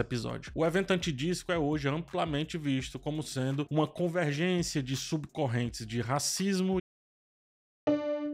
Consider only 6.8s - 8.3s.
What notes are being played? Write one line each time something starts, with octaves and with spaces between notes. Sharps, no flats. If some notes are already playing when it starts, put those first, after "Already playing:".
D4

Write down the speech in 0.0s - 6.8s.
episódio. O evento antidisco é hoje amplamente visto como sendo uma convergência de subcorrentes de racismo